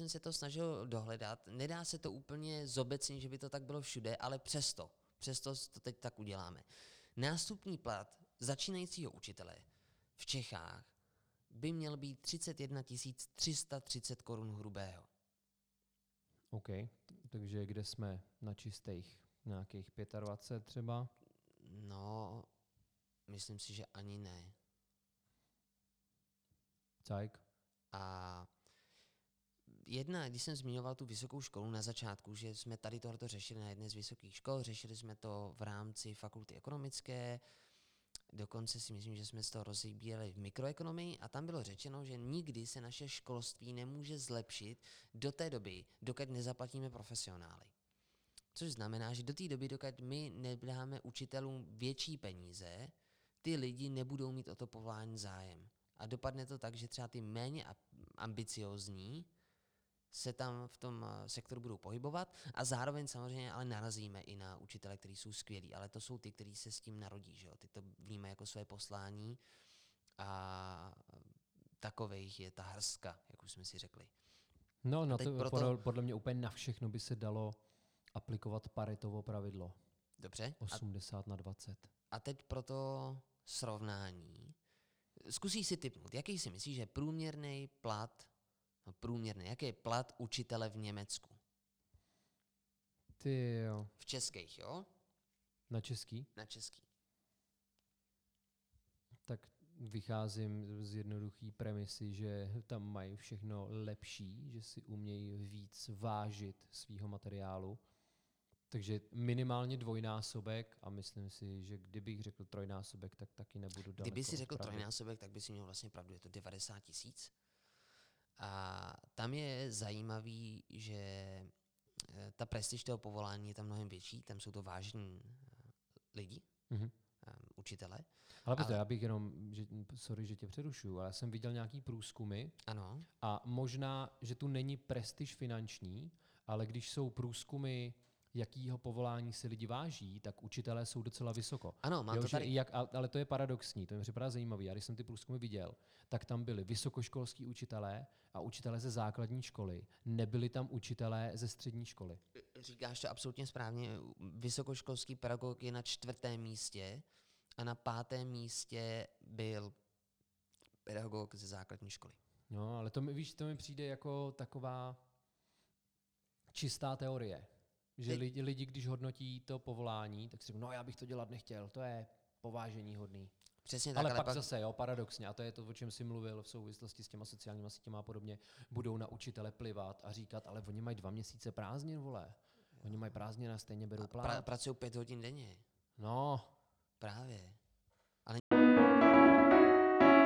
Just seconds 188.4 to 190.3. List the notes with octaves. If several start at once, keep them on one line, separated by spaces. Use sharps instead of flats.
B3 D#4
A#3 C#4
C#4 E4
C#4 E4
C#4 E4
C#4 E4
D#4 F#4
C#4 E4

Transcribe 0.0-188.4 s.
jsem se to snažil dohledat. Nedá se to úplně zobecnit, že by to tak bylo všude, ale přesto, přesto to teď tak uděláme. Nástupní plat začínajícího učitele v Čechách by měl být 31 330 korun hrubého. OK, takže kde jsme na čistých nějakých 25 třeba? No, myslím si, že ani ne. Tak. A jedna, když jsem zmiňoval tu vysokou školu na začátku, že jsme tady tohleto řešili na jedné z vysokých škol, řešili jsme to v rámci fakulty ekonomické, Dokonce si myslím, že jsme z toho rozebírali v mikroekonomii a tam bylo řečeno, že nikdy se naše školství nemůže zlepšit do té doby, dokud nezaplatíme profesionály. Což znamená, že do té doby, dokud my nedáme učitelům větší peníze, ty lidi nebudou mít o to povolání zájem. A dopadne to tak, že třeba ty méně ambiciozní se tam v tom eh, sektoru budou pohybovat a zároveň samozřejmě ale narazíme i na učitele, kteří jsou skvělí, ale to jsou ty, kteří se s tím narodí, že jo? ty to vnímají jako své poslání a takových je ta hrska, jak už jsme si řekli. No, na to, proto... podle, podle mě úplně na všechno by se dalo aplikovat paritovo pravidlo. Dobře. 80 a, na 20. A teď proto srovnání. Zkusí si typnout, jaký si myslíš, že průměrný plat průměrný. Jaký je plat učitele v Německu? Ty jo. V českých, jo? Na český? Na český. Tak vycházím z jednoduché premisy, že tam mají všechno lepší, že si umějí víc vážit svého materiálu. Takže minimálně dvojnásobek a myslím si, že kdybych řekl trojnásobek, tak taky nebudu daleko. Kdyby si řekl trojnásobek, tak by si měl vlastně pravdu, je to 90 tisíc. A tam je zajímavý, že eh, ta prestiž toho povolání je tam mnohem větší, tam jsou to vážní eh, lidi. Mm-hmm. učitele. Ale pozor, já bych jenom, že, sorry, že tě přerušuju, ale já jsem viděl nějaký průzkumy Ano. a možná, že tu není prestiž finanční, ale když jsou průzkumy jakýho povolání si lidi váží, tak učitelé jsou docela vysoko. Ano, mám jo, to tady. Jak, ale to je paradoxní, to mi připadá zajímavé. Já když jsem ty průzkumy viděl, tak tam byli vysokoškolskí učitelé a učitelé ze základní školy. Nebyli tam učitelé ze střední školy. Říkáš to absolutně správně. Vysokoškolský pedagog je na čtvrtém místě a na pátém místě byl pedagog ze základní školy. No, ale to mi, víš, to mi přijde jako taková čistá teorie. Že Teď- lidi, lidi, když hodnotí to povolání, tak si řeknou, no já bych to dělat nechtěl, to je povážení hodný. Přesně tak, ale, ale pak, pak zase, jo, paradoxně, a to je to, o čem jsi mluvil v souvislosti s těma sociálníma sítěma a podobně, budou na učitele plivat a říkat, ale oni mají dva měsíce prázdnin, vole. Oni mají prázdniny a stejně berou plán. pra, pracují pět hodin denně. No, Právě. Ale